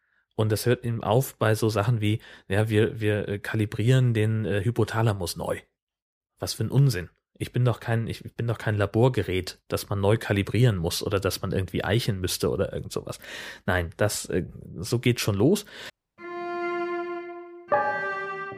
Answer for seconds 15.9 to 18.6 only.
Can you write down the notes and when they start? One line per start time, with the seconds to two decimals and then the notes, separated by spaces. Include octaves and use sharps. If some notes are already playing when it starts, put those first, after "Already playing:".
16.22 F4
17.72 G4 D5 G#5